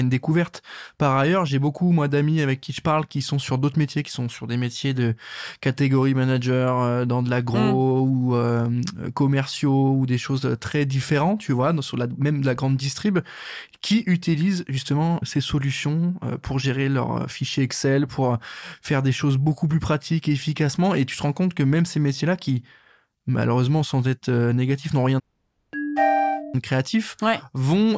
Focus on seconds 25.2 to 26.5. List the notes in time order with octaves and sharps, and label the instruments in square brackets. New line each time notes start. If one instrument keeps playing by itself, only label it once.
[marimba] D4 G#6
[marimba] D#5 E5 A#6 [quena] G5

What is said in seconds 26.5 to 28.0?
de créatif, vont